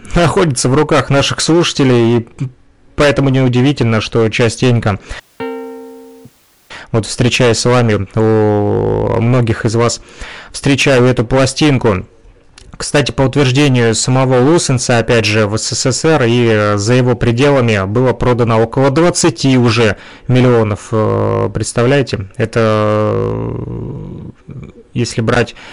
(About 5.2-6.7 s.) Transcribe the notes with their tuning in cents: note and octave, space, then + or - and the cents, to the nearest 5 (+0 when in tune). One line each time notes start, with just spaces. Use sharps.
C4 +0 A#4 -35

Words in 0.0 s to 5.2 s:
находятся в руках наших слушателей, и поэтому неудивительно, что частенько,